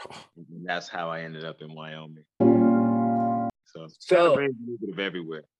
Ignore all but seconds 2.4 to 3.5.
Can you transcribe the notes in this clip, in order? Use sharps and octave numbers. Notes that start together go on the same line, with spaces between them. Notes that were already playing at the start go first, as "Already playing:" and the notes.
Already playing: A#2 G3 C#4 F4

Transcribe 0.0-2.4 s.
And that's how I ended up in Wyoming.